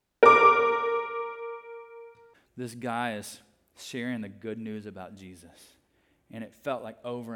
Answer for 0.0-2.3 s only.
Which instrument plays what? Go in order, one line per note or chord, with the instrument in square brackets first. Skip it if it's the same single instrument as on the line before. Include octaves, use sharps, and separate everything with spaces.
[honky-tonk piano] A#4 D6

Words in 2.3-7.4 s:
this guy is sharing the good news about Jesus. And it felt like over